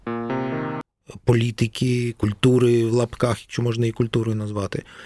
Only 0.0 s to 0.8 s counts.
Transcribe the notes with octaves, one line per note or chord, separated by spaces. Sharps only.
A#2
C3
D#3